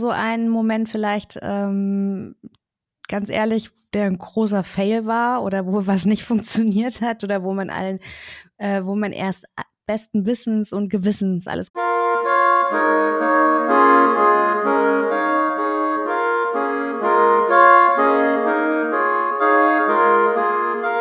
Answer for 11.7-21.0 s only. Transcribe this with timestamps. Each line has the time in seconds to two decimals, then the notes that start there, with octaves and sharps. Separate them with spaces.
11.76 F4 A#4 F5
12.23 F4 C#5 F5
12.71 G#3 D#4 A#4 C#5
13.19 A#3 D#4 C#5
13.67 A#3 C#4 F4 G#4
14.14 G#3 F4 G#4
14.63 G#3 C#4 A#4
15.10 D#4 C#5 F5
15.57 D#4 G#4 C#5
16.05 F4 A#4 F5
16.53 A#3 C#4 G#4
17.01 G#3 F4 A#4
17.49 F4 C#5 F5
17.97 A#3 C#4 G#4 D#5
18.44 A#3 D#4 A#4
18.92 F4 G#4 C#5
19.40 D#4 G#4 C#5 F5
19.87 G#3 F4 A#4
20.35 A#3 F4 G#4
20.83 A#4 F5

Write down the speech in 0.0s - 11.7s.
so einen Moment vielleicht, ähm, ganz ehrlich, der ein großer Fail war oder wo was nicht funktioniert hat oder wo man allen, äh, wo man erst besten Wissens und Gewissens alles